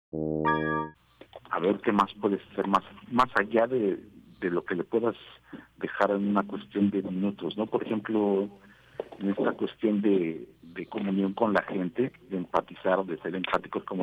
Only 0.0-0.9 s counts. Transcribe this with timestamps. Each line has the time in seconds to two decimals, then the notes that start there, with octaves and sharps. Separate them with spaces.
0.13 D#2
0.45 A#5 D6 G#6